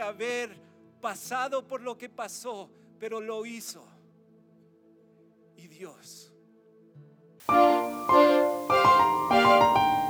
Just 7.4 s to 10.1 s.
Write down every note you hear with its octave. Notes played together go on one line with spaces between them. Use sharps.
A#3 D4 F4 D6
D4 F4 C5 C6
G4 C5 F5 D6
C6
A#5
A#3 G4 D5 F5 G5
C6
A#5
G5